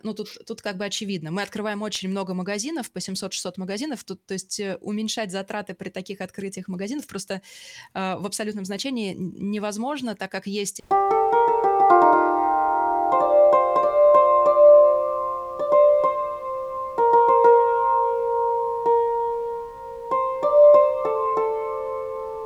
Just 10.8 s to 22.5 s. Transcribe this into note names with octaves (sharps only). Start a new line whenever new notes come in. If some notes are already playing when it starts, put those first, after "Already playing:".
G4
A4
A#4
A4
G4
G4
F4
D#4
F4
C5
D5
C5
C5
D5
C5
D5
D5
C5
C5
A#4
A#4
C5
A#4
A#4
C5
D5
C5
A4
A4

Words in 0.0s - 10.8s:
ну, тут, тут как бы очевидно, мы открываем очень много магазинов, по 700-600 магазинов, тут, то есть э, уменьшать затраты при таких открытиях магазинов просто в абсолютном значении невозможно, так как есть